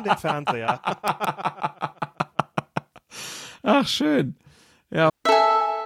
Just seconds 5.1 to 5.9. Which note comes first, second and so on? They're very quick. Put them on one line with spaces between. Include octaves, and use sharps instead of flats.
E5 A4 G#5